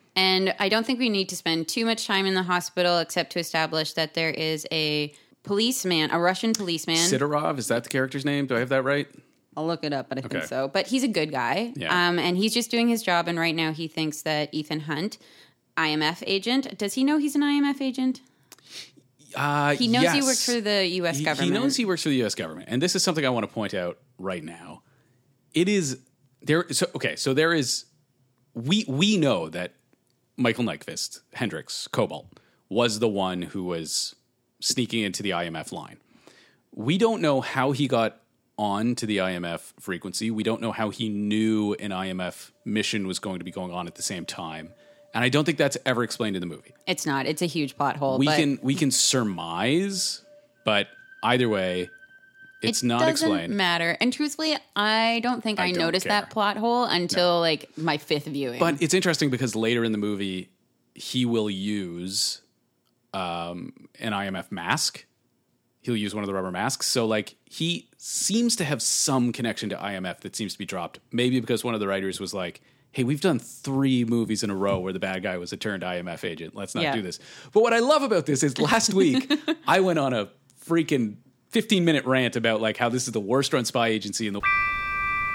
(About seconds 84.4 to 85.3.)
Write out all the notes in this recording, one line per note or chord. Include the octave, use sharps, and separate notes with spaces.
D6 G6 B6 D7